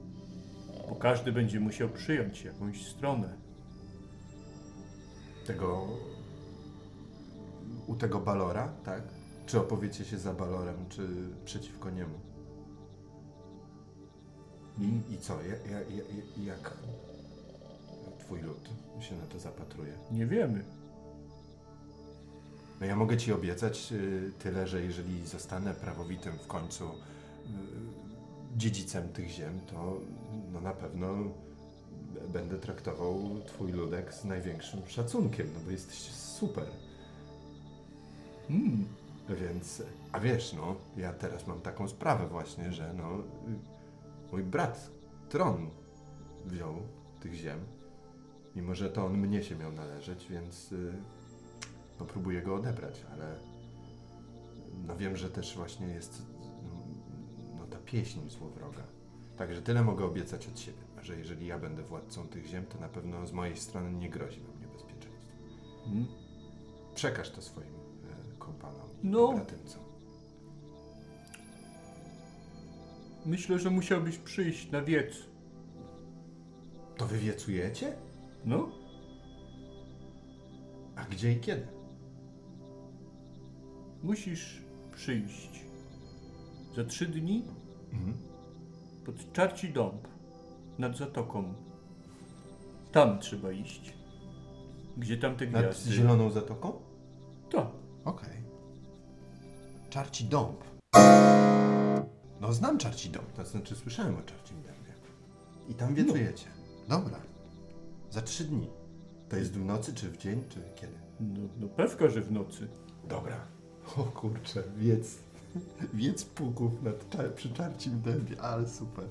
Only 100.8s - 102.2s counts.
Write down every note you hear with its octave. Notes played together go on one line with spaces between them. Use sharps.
C#2 G#2 D#5 F5 C#6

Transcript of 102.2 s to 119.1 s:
No znam Czarci Dąb, to znaczy słyszałem o Czarcim Dębie. I tam wiecujecie. Dobra. Za trzy dni. To jest w nocy, czy w dzień, czy kiedy? No, no pewka, że w nocy. Dobra. O kurczę, wiec. Wiec puków nad przy Czarcim Dębie, ale super.